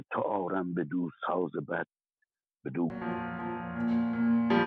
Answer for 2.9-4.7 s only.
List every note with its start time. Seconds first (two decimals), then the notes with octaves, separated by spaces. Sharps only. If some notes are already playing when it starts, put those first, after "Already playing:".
Already playing: A#2 F#3
3.01 F3
3.39 F3
3.76 A#2
4.13 A#2
4.50 F3 G3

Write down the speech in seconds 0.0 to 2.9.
تو آرم بدو ساز بد. بدو